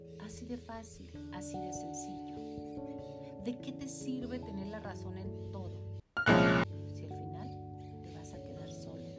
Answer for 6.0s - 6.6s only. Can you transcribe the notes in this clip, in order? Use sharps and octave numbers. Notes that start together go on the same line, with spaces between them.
F6
C2 A#2 F3 G#3 C#4 F#6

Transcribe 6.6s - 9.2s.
si al final te vas a quedar solo